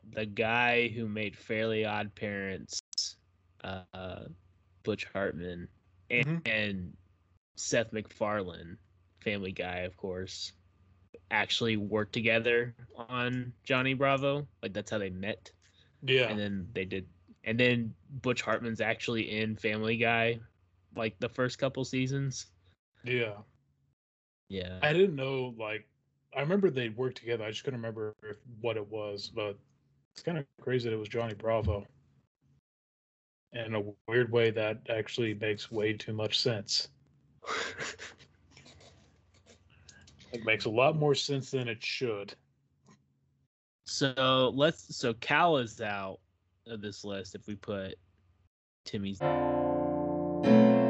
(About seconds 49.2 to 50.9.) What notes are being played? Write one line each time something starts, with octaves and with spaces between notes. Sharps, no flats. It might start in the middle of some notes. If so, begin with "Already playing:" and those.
Already playing: F2 D3 F3
B2 F#3 A3 C4 F4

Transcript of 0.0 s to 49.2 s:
the guy who made Fairly Odd Parents, uh, Butch Hartman, and, Mhm. and Seth MacFarlane, Family Guy, of course, actually worked together on Johnny Bravo? Like that's how they met, Yeah. and then they did. And then Butch Hartman's actually in Family Guy, like the first couple seasons. yeah. Yeah. I didn't know like I remember they worked together. I just couldn't remember if, what it was, but it's kind of crazy that it was Johnny Bravo. And in a weird way, that actually makes way too much sense. It makes a lot more sense than it should. So let's so Cal is out of this list if we put Timmy's